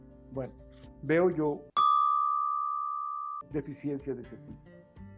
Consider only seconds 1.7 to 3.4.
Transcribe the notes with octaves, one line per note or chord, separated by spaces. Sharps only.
D6 D#6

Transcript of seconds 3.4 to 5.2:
deficiencias de ese tipo.